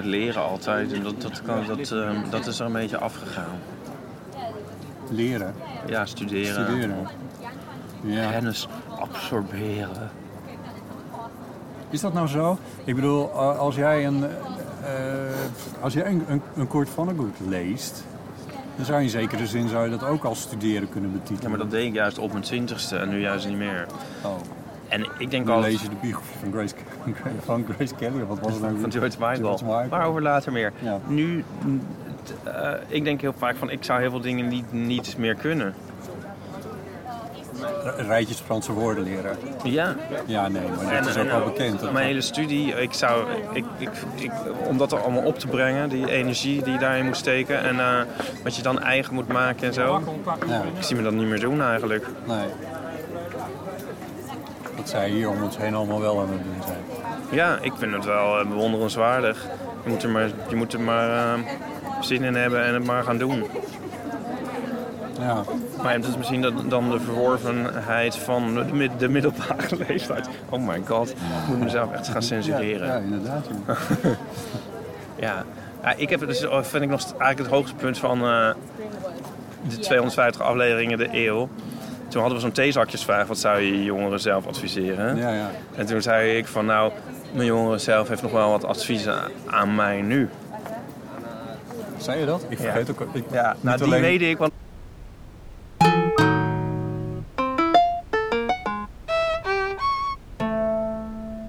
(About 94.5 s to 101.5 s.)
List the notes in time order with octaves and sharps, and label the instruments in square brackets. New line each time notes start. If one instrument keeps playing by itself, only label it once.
[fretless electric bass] E3 F3 [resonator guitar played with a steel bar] A4 G#5
[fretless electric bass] A2 D#3 [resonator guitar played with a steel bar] F#3 D#4
[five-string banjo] C4
E4
F5
A4
A#3
F#5
G#3
[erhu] E5
G4
C#6
[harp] A3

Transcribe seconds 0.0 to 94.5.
leren altijd. En dat, dat, dat, ehm, dat is er een beetje afgegaan. Leren, Ja, studeren. studeren. Ja. Kennis absorberen. Is dat nou zo? Ik bedoel, als jij een, eh, als jij een, een, een Kurt Vonnegut leest, dan zou je in zekere zin zou je dat ook als studeren kunnen betitelen. Ja, maar dat deed ik juist op mijn twintigste en nu juist niet meer. Oh. En ik denk Dan al lees je de biografie van Grace, van Grace Kelly, wat was het nou? van George Michael. George Michael. Maar over later meer. Ja. Nu, eh, ik denk heel vaak van ik zou heel veel dingen niet, niet meer kunnen. Rijtjes Franse woorden leren. Ja. Ja, nee, maar dat is ook wel bekend. Dat- Mijn hele studie, ik zou, ik, ik, ik, om dat er allemaal op te brengen, die energie die je daarin moet steken en eh, wat je dan eigen moet maken en zo. Ja, Ik zie me dat niet meer doen eigenlijk. nee. Dat zij hier om ons heen allemaal wel aan het doen zijn. Ja, ik vind het wel eh, bewonderenswaardig. Je moet er maar, je moet er maar zin in hebben en het maar gaan doen. Ja, Maar het is misschien dat, dan de verworvenheid van de, de middelbare leeftijd. Oh my god, ik moet mezelf echt gaan censureren. ja inderdaad. ja. Ja, ik heb het dus, oh, vind ik nog eigenlijk het hoogste punt van eh, de 250 afleveringen de eeuw. Toen hadden we zo'n theezakjesvraag, wat zou je jongeren zelf adviseren? Ja, ja. En toen zei ik van nou, mijn jongeren zelf heeft nog wel wat adviezen aan mij nu. Zei je dat? Ik vergeet ook... Ik, Ja, nou die alleen- weet ik, want